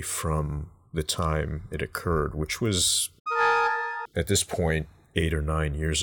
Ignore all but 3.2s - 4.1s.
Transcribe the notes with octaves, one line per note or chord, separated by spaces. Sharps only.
A#4 G#5 A5 D#6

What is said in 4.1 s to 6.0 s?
at this point eight or nine years